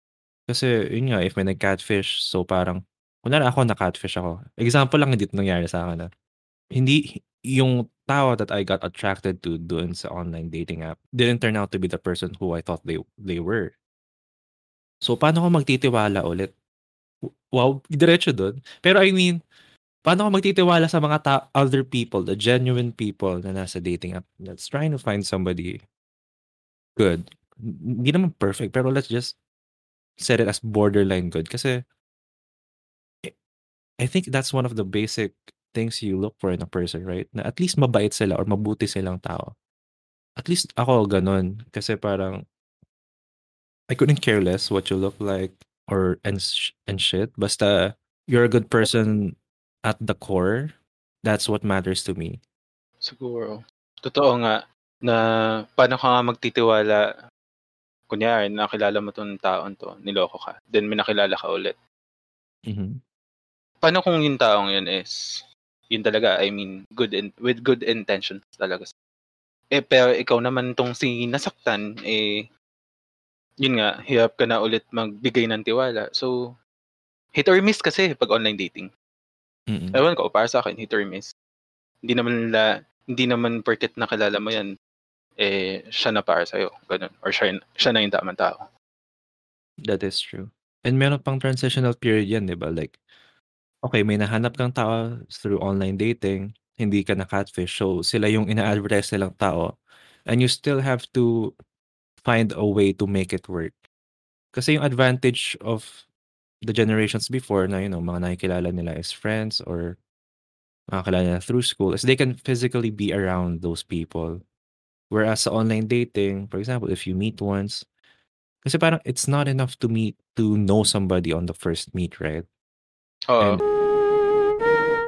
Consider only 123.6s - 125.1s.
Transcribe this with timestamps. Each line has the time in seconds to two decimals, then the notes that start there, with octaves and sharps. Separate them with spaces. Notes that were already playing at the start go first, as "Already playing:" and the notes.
Already playing: G#4
124.61 A#4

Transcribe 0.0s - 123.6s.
Kasi yun nga, if may nag-catfish, so parang kunwari ako na-catfish ako. Example lang, hindi nangyari sa'kin, ah. Hindi yung tao that I got attracted to dun sa online dating app didn't turn out to be the person who I thought they they were. So, paano ako magtitiwala ulit? Wow, diretso dun. Pero I mean, paano ako magtitiwala sa mga ta other people, the genuine people na nasa dating app that's trying to find somebody good. Hindi naman perfect, pero let's just set it as borderline good kasi I think that's one of the basic things you look for in a person, right? Na at least mabait sila or mabuti silang tao. At least ako gano'n. Kasi parang I couldn't care less what you look like or and sh and shit. Basta you're a good person at the core, that's what matters to me. Siguro. Totoo nga na paano ka nga magtitiwala kunyari nakilala mo 'tong taong 'to, niloko ka, then may nakilala ka ulit. Mhm. Paano kung yung taong yun is yun talaga, I mean, good in with good intentions talaga. Eh, pero ikaw naman 'tong si nasaktan, eh, yun nga, hirap ka na ulit magbigay ng tiwala. So, hit or miss kasi 'pag online dating. Mm. Ewan ko, para sa'kin hit or miss. Hindi naman nila hindi naman porket nakilala mo yan, eh, siya na para sa'yo, gano'n or siya siya na yung tamang tao. That is true. And meron pang transitional period yan, 'di ba? Like, okey may nahanap kang tao through online dating, hindi ka na-catfish, so sila yung ina-advertise nilang tao and you still have to find a way to make it work. Kasi yung advantage of the generations before na, you know, mga nakikilala nila as friends or nakakilala nila through school is they can physically be around those people. Whereas sa online dating, for example, if you meet once kasi parang it's not enough to meet to know somebody on the first meet, right? And